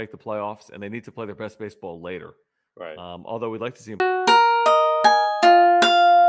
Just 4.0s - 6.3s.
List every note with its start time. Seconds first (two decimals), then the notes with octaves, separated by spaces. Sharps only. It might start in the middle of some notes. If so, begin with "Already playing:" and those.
Already playing: F#4
4.27 A#4
4.66 D#5
5.04 G#5
5.43 F4
5.82 F5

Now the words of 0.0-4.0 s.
make the playoffs, and they need to play their best baseball later. Right. Um, although we'd like to see them